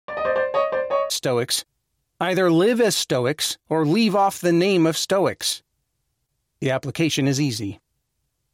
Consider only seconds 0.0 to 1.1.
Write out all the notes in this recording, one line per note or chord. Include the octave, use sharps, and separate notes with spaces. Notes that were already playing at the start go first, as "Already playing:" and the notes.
D5
D#5
C5 D5
C5 D5
C#5 D#5
C5 D5
C#5 D#5